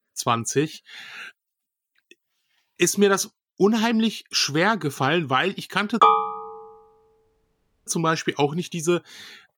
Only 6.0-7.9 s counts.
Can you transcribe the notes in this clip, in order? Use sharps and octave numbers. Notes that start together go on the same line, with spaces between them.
A4 G#5 A#5 C6 D6 D#6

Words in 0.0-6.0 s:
20. Ist mir das unheimlich schwer gefallen, weil ich kannte